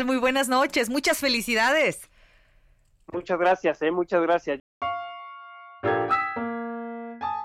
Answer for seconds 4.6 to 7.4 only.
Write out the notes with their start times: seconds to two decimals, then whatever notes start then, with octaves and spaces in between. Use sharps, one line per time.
4.82 F5 C#6
5.83 A#1 F4 G4 A4 A#4 G#6
6.08 G5 D#6 E6 B6
6.36 A#3
7.21 G#5 A5 D#6